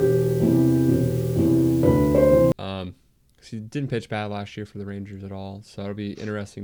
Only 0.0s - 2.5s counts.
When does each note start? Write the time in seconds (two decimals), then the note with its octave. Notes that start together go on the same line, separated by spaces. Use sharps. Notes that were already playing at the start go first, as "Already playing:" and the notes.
Already playing: E1 G4
0.40 E2 C3 E3
0.88 E1
1.36 E2 C3 E3
1.83 D2 B4
2.15 C5
2.30 C3 E3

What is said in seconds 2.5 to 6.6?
Um, he didn't pitch bad last year for the Rangers at all, so it'll be interesting